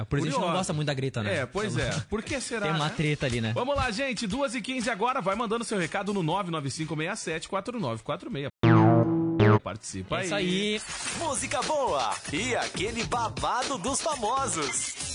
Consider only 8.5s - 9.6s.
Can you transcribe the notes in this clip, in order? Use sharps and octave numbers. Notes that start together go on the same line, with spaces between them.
A#2 E3
A2
A#2
E3
A2 G#3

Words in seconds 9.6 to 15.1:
Participa É aí. isso aí. Música boa e aquele babado dos famosos.